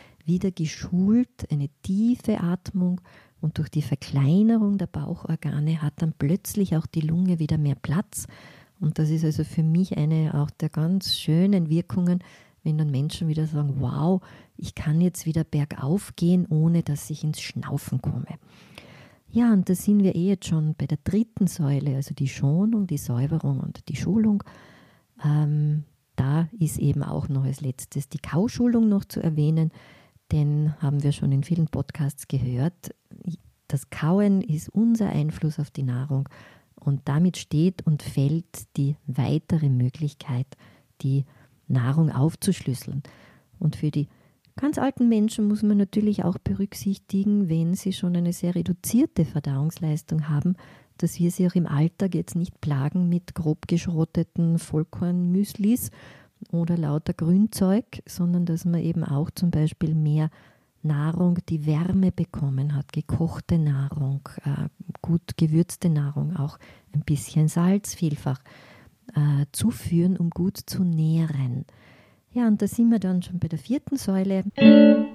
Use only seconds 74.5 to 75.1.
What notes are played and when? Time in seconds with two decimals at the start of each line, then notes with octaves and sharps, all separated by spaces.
74.58 C#4
74.61 A3
74.65 D4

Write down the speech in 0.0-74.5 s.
wieder geschult, eine tiefe Atmung und durch die Verkleinerung der Bauchorgane hat dann plötzlich auch die Lunge wieder mehr Platz. Und das ist also für mich eine auch der ganz schönen Wirkungen, wenn dann Menschen wieder sagen, wow, ich kann jetzt wieder bergauf gehen, ohne dass ich ins Schnaufen komme. Ja, und da sind wir eh jetzt schon bei der dritten Säule, also die Schonung, die Säuberung und die Schulung. Ähm, da ist eben auch noch als letztes die Kauschulung noch zu erwähnen, denn haben wir schon in vielen Podcasts gehört, das Kauen ist unser Einfluss auf die Nahrung und damit steht und fällt die weitere Möglichkeit, die Nahrung aufzuschlüsseln. Und für die ganz alten Menschen muss man natürlich auch berücksichtigen, wenn sie schon eine sehr reduzierte Verdauungsleistung haben, dass wir sie auch im Alltag jetzt nicht plagen mit grob geschrotteten Vollkornmüslis oder lauter Grünzeug, sondern dass man eben auch zum Beispiel mehr Nahrung, die Wärme bekommen hat, gekochte Nahrung, äh, gut gewürzte Nahrung, auch ein bisschen Salz vielfach äh, zuführen, um gut zu nähren. Ja, und da sind wir dann schon bei der vierten Säule.